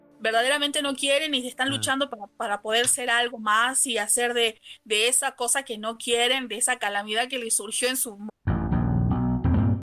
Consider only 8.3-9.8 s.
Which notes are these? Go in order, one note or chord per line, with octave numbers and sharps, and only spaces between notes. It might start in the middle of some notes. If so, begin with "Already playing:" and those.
A1 F#2
D#1 A#1 F#2
B1
D#1 E2 A2 C4
G2 A#2 A#3 C4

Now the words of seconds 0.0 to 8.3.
verdaderamente no quieren y están Mm. luchando para, para poder ser algo más y hacer de, de esa cosa que no quieren, de esa calamidad que les surgió en, su,